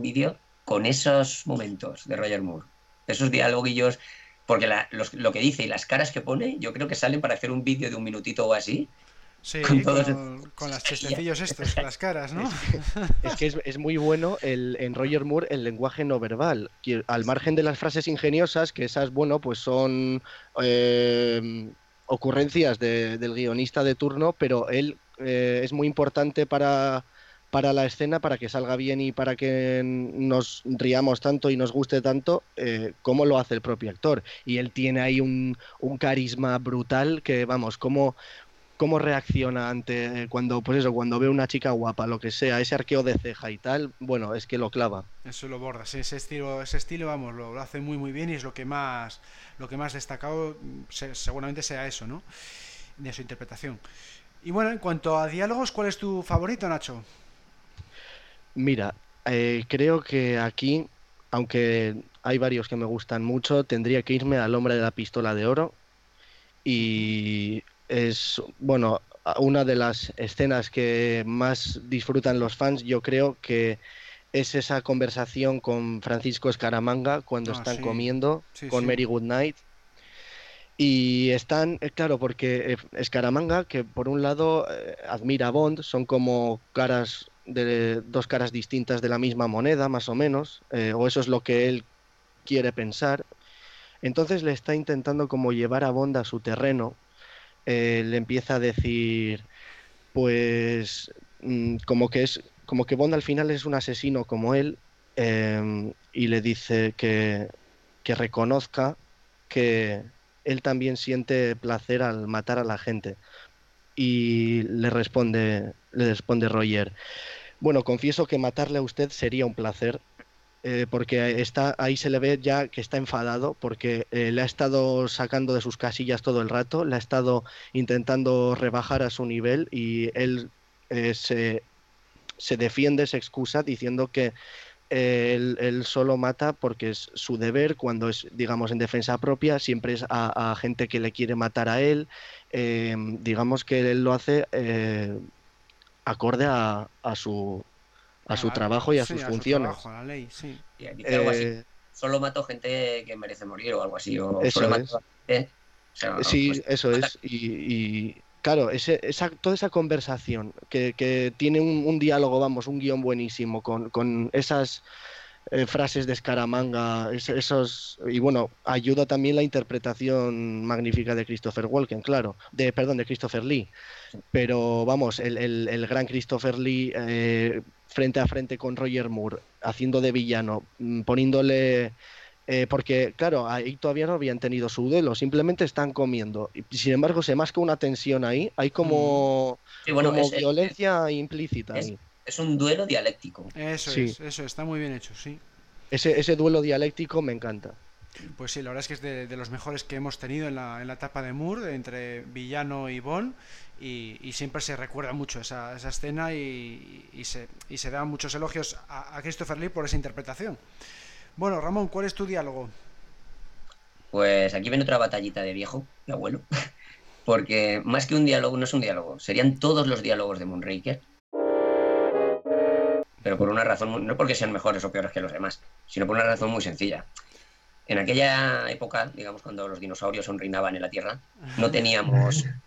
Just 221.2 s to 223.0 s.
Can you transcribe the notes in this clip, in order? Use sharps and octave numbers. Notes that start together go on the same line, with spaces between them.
D4 E4 G4 G#4 A#4 C5
F2 C#4 G4 G#4 B4 D#5
C#4 D4 A4 A#4 D#5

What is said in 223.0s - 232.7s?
pero por una razón, no porque sean mejores o peores que los demás, sino por una razón muy sencilla. En aquella época, digamos, cuando los dinosaurios aún reinaban en la Tierra, no teníamos,